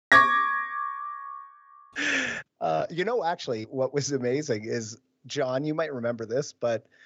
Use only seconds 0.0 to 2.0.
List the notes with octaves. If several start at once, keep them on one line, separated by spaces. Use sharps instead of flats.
C#6 D6 G#6 A#6